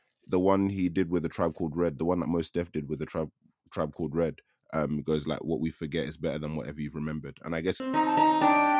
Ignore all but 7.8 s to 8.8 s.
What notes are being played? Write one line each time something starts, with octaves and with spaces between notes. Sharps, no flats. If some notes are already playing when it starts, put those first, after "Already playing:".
Already playing: C4
D#4 A#5
A5
D#4 A#5
D4 G5